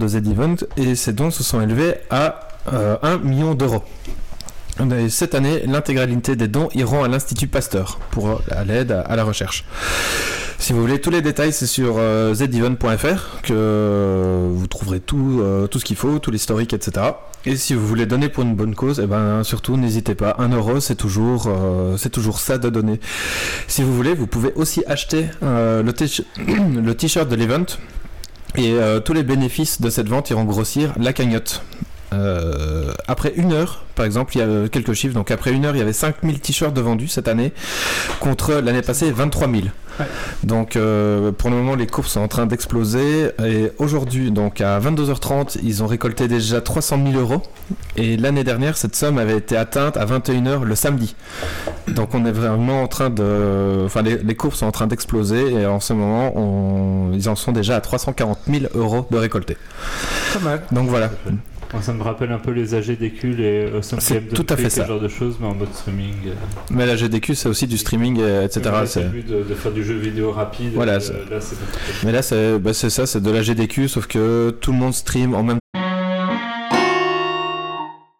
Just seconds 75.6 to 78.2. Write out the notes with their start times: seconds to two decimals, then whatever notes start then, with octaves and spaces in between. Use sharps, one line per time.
75.75 F#3
76.30 A#3
76.71 D#3 F4 F#4 G#5 A#5